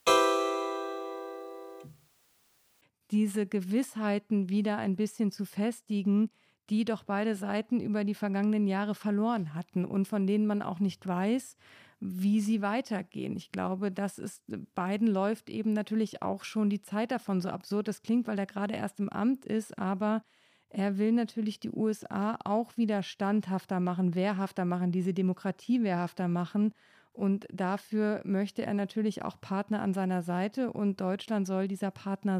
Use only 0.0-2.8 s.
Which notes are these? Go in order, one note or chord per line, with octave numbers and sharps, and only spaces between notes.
E4 G4 B4 C5 G5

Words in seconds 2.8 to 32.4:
diese Gewissheiten wieder ein bisschen zu festigen, die doch beide Seiten über die vergangenen Jahre verloren hatten und von denen man auch nicht weiß, wie sie weitergehen. Ich glaube, das ist, beiden läuft eben natürlich auch schon die Zeit davon, so absurd das klingt, weil er gerade erst im Amt ist, aber er will natürlich die USA auch wieder standhafter machen, wehrhafter machen, diese Demokratie wehrhafter machen. Und dafür möchte er natürlich auch Partner an seiner Seite und Deutschland soll dieser Partner